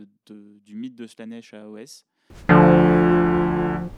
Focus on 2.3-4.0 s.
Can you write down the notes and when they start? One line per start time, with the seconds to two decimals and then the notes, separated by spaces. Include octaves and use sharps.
2.49 D2 D3 F3 F4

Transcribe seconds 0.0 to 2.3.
du mythe de Slanesh à AOS.